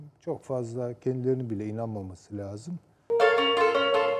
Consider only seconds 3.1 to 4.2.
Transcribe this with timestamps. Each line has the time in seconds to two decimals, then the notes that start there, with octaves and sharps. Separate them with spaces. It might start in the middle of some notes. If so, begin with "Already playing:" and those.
Already playing: A#4
3.20 A4 C#5 F5
3.38 C#4
3.57 F4 A4
3.75 C#4 C#5
3.93 F4 A4 C#5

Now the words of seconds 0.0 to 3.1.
çok fazla kendilerinin bile inanmaması lazım.